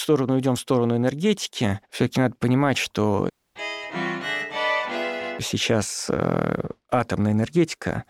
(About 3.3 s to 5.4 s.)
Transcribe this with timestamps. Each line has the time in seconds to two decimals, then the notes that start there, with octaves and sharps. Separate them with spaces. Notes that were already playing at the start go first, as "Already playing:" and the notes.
3.55 E4 G#4 D#5
3.90 E3 G3 C4 F4 F#4
4.22 D3 G#4 E5 F#6 A#6
4.51 B4 D5 D#5 F#5 A5
4.87 G3 B3 F4 G#4 E5